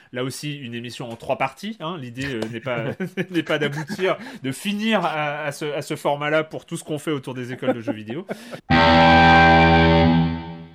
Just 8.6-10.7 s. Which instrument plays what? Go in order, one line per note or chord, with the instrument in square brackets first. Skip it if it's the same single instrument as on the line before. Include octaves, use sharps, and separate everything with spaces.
[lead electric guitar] E2 [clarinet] G5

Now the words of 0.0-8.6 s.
là aussi une émission en trois parties. Hein. L'idée n'est pas, n'est pas d'aboutir, de finir à, ce, à ce format-là pour tout ce qu'on fait autour des écoles de jeux vidéo.